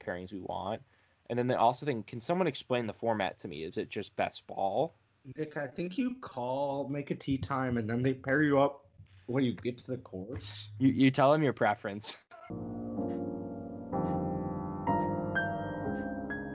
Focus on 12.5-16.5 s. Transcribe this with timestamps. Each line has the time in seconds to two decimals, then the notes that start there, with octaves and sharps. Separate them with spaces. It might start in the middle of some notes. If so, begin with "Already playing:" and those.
Already playing: A#1 G#2 F3 A#3
12.96 G2 F3 A#3 C#4
13.92 G1 F2 D#3 G3
14.87 G#1 G2 F3 A#5
15.35 G6
15.82 C#2 C#3 G#3 C4
16.30 G#6